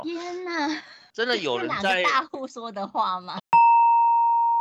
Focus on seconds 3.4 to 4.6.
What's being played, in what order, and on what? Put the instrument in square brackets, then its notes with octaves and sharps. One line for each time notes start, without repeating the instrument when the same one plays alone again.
[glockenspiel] A#5